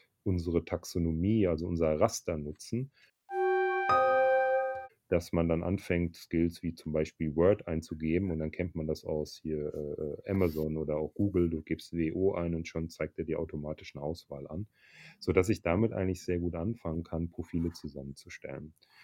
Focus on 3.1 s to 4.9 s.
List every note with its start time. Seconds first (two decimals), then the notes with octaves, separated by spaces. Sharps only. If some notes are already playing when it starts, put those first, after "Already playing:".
3.32 F#4 G5
3.89 C5 D#6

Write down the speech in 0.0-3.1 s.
unsere Taxonomie, also unser Raster nutzen